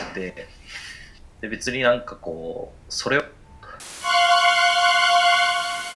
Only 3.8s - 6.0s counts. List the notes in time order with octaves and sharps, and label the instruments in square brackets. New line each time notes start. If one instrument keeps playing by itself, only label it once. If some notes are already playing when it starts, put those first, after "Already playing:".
[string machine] F5 C6 C#6 F#6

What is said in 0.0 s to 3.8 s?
って、で別になんかこう、それを